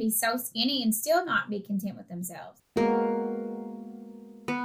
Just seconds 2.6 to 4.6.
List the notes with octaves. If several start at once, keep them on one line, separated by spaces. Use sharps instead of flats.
G#3 A#3 B3 F#4 A#4
B3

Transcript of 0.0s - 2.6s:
be so skinny and still not be content with themselves.